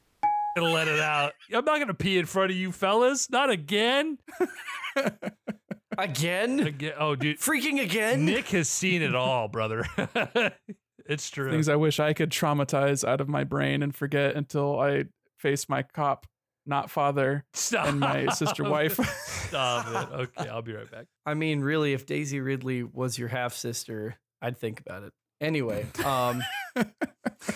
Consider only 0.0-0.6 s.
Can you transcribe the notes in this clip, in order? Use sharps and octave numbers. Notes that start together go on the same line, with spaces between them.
G#5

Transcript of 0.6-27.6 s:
gonna let it out. I'm not gonna pee in front of you, fellas. Not again. Again? Again. Oh, dude. Freaking again? Nick has seen it all, brother. it's true. Things I wish I could traumatize out of my brain and forget until I face my cop, not father, Stop. and my sister wife. Stop it. Okay, I'll be right back. I mean, really, if Daisy Ridley was your half sister, I'd think about it. Anyway, um,